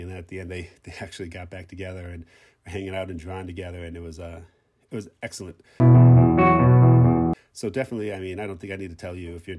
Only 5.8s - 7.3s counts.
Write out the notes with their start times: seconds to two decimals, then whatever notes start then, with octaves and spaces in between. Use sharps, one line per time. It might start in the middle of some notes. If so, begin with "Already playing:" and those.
Already playing: B2 E4
5.95 E2
6.17 E2
6.38 F#3 F#4
6.59 B2
6.82 E2
7.04 E2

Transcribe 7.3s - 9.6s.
So definitely, I mean, I don't think I need to tell you if you're a